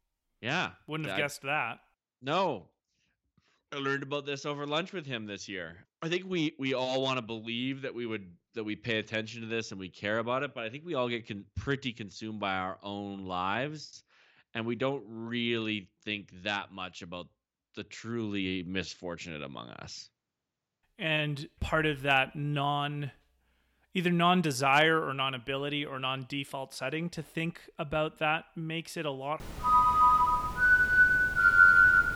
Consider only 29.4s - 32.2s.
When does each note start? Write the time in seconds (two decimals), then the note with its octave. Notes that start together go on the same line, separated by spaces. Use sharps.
29.60 B5 D#6
30.57 F#6
31.37 F6 F#6